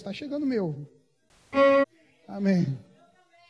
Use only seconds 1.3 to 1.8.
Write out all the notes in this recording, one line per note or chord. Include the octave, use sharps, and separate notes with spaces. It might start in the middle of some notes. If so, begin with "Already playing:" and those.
C#4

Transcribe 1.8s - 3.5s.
Amém.